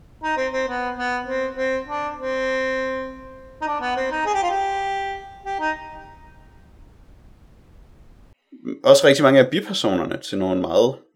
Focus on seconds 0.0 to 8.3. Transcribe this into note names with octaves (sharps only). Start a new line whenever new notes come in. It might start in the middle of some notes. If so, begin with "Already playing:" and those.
D#4
C4
C4
B3
B3
C4
C4
D4
C4
D#4
D4
B3
C4
D#4
G#4
G4
F4
G4
G4
D#4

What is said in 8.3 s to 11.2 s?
også rigtig mange af bipersonerne til nogle meget